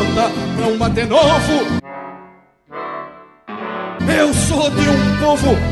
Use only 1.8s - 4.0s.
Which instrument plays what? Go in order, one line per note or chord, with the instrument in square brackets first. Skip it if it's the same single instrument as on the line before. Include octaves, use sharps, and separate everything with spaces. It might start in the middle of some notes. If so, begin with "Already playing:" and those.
[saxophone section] D2 C#3 F#3
D2 D3 F#3 B3 E4
[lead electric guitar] G#2
[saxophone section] E2 D3 F#3 [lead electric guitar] A2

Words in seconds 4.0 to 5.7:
Eu sou de um povo